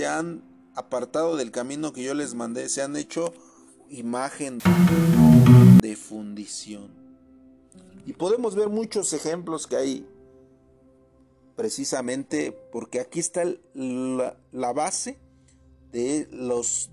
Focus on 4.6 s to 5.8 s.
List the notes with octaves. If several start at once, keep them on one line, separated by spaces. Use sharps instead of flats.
F3
E3
D#2
B2
B2
F#3